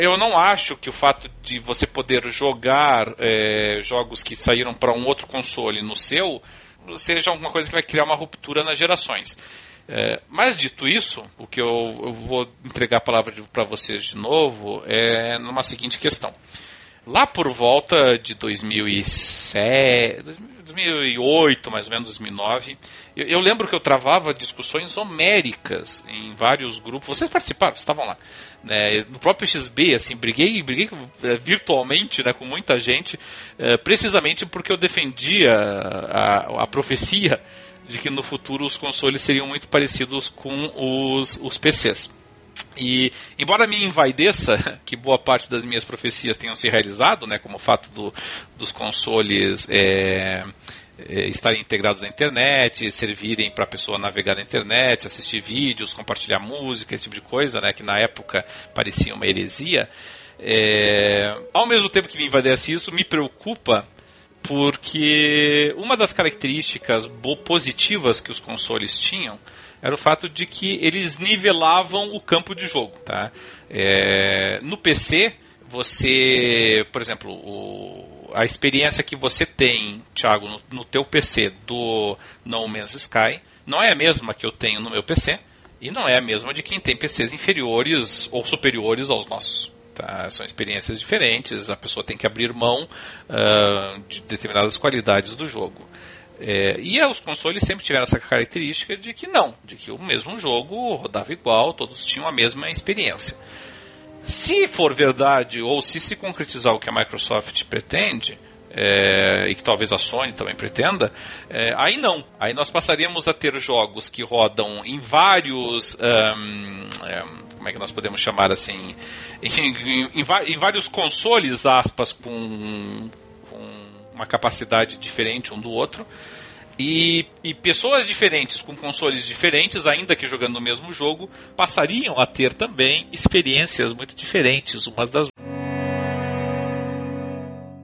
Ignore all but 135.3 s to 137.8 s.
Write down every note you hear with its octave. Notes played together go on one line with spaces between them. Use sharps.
F#2 C#3 B3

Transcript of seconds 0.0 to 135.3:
eu não acho que o fato de você poder jogar é, jogos que saíram para um outro console no seu seja alguma coisa que vai criar uma ruptura nas gerações. É, mas dito isso, o que eu, eu vou entregar a palavra para vocês de novo é numa seguinte questão. Lá por volta de 2007, 2008, mais ou menos 2009, eu, eu, lembro que eu travava discussões homéricas em vários grupos. Vocês participaram, estavam lá. Né? No próprio XB, assim, briguei, briguei é, virtualmente né, com muita gente, é, precisamente porque eu defendia a, a profecia de que no futuro os consoles seriam muito parecidos com os, os PCs. E, embora me envaideça que boa parte das minhas profecias tenham se realizado, né, como o fato do, dos consoles é, é, estarem integrados à internet, servirem para a pessoa navegar na internet, assistir vídeos, compartilhar música, esse tipo de coisa, né, que na época parecia uma heresia, é, ao mesmo tempo que me envaidece isso, me preocupa porque uma das características positivas que os consoles tinham era o fato de que eles nivelavam o campo de jogo. Tá? É, no PC, você, por exemplo, o, a experiência que você tem, Thiago, no, no teu PC do No Man's Sky, não é a mesma que eu tenho no meu PC e não é a mesma de quem tem PCs inferiores ou superiores aos nossos. Tá? São experiências diferentes, a pessoa tem que abrir mão uh, de determinadas qualidades do jogo. É, e os consoles sempre tiveram essa característica de que não, de que o mesmo jogo rodava igual, todos tinham a mesma experiência. Se for verdade, ou se se concretizar o que a Microsoft pretende, é, e que talvez a Sony também pretenda, é, aí não. Aí nós passaríamos a ter jogos que rodam em vários. Um, um, como é que nós podemos chamar assim? Em, em, em, em vários consoles, aspas, com uma capacidade diferente um do outro. E, e, pessoas diferentes com consoles diferentes, ainda que jogando o mesmo jogo, passariam a ter também experiências muito diferentes umas das